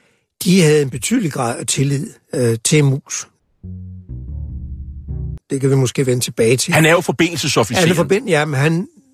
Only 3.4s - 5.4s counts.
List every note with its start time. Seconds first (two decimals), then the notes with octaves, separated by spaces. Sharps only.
3.64 F#2
4.09 B1 A#2
4.28 D2 A2
4.49 D1 B1
5.08 C2 F2 B2 D#3